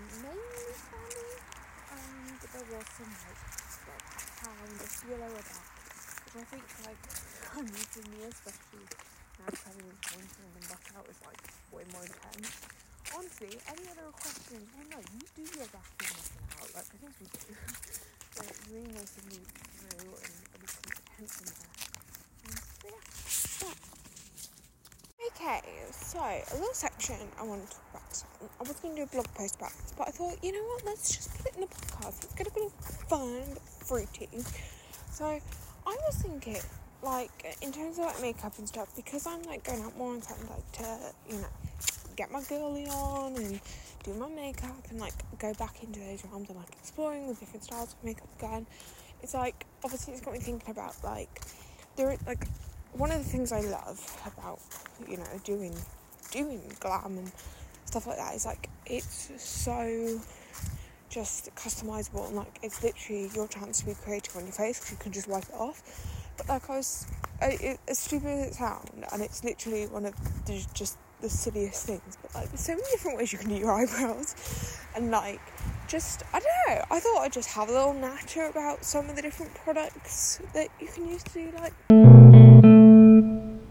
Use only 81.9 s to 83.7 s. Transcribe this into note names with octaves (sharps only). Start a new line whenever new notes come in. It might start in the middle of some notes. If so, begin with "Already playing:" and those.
Already playing: A3
B2
A3
A3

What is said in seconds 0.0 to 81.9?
mainly funny, um, but there was some like, like pound or yellow about, which I think like, I mean for me especially now coming into winter and back out is like way more intense. Honestly, any other questions? Well, no, you do your back and working out. Like I think we do. So it's really nice to move through and be content in there. so yeah. Okay, so a little section I want to talk about. I was going to do a blog post about this, but I thought, you know what, let's just put it in the podcast. It's going to be fun but fruity. So I was thinking, like, in terms of like makeup and stuff, because I'm like going out more and something like to, you know, get my girly on and do my makeup and like go back into those realms and like exploring the different styles of makeup again. It's like obviously it's got me thinking about like there are, like one of the things I love about you know doing doing glam and stuff like that is like it's so just customizable and like it's literally your chance to be creative on your face because you can just wipe it off. But like I was, I, it, as stupid as it sounds, and it's literally one of the, just the silliest things, but like there's so many different ways you can do your eyebrows, and like just I don't know. I thought I'd just have a little natter about some of the different products that you can use to do like